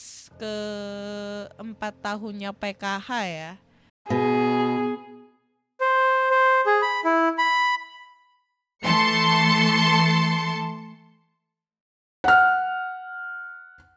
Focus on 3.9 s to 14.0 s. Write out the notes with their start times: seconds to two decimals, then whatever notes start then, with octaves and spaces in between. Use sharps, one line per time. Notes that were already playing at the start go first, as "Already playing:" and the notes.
4.10 B2 G#4
5.80 C5
6.31 C5
6.66 G#4
6.82 B5
7.04 E4
7.38 B5
8.83 E3 A3 A5 C6 C#7
12.24 F#5 F6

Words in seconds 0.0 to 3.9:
ke empat tahunnya PKH ya